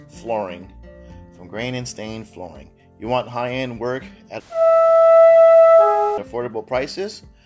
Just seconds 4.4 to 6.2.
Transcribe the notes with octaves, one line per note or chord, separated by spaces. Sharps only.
E5
G#4